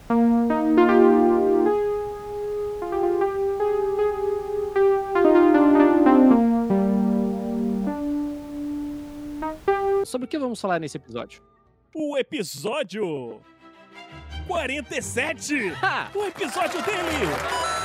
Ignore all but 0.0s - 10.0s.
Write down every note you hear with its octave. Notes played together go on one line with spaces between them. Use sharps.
A#3
D#4
F4
G4
G#4
F4
G4
F4
G4
G#4
G#4
G4
F4
D#4
F4
D4
D#4
D4
C4
A#3
G3
D4
D#4
G4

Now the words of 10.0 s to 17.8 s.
Sobre o que vamos falar nesse episódio? O episódio 47! Ha! O episódio dele!